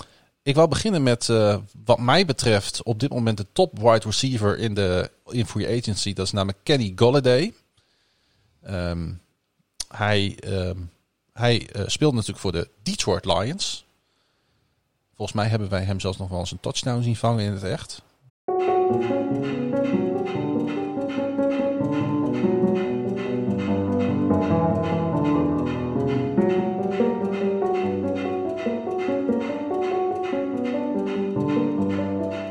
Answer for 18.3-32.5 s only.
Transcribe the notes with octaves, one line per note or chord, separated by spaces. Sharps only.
F#4
F#4
A#2
C#4
C#3
B3
C#4
F#3
G4
D3
A#3
G4
C#4
C#4
C#4
C#4
D3
D3
B2
F#3
F#3
B2
G3
B2
G2
G2
B3
D3
F#2
E3
E3
E3
D3
E2
B2
B2
C#3
C#3
F#3
F#3
G3
A#3
G3
G3
F#4
G2
C#4
F#4
E4
A#3
F#4
C#4
A#3
D4
F#4
F#4
F#4
C#4
B3
D4
G3
G3
D3
A#3
G2
D4
E4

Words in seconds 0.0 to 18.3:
Ik wil beginnen met eh, wat mij betreft op dit moment de top wide receiver in de in free agency. Dat is namelijk Kenny Golladay. Ehm, hij ehm, hij speelt natuurlijk voor de Detroit Lions. Volgens mij hebben wij hem zelfs nog wel eens een touchdown zien vangen in het echt.